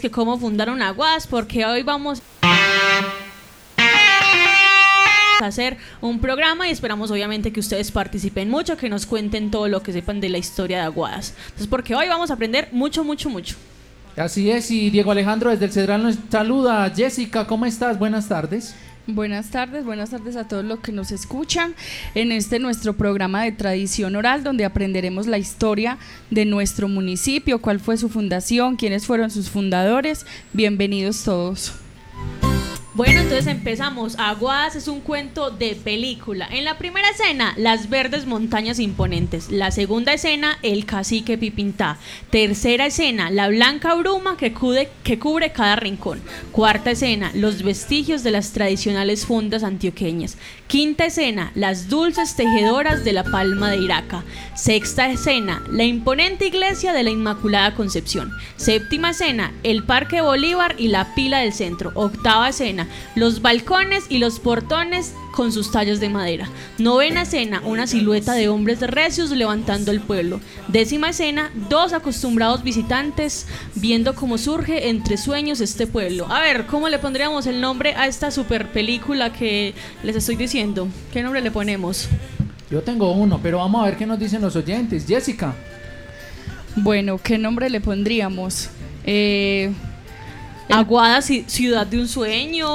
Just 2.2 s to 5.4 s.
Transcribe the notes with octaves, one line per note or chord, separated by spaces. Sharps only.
F3
G3
A#3
G#4
G4
G4
F4
G4
G#4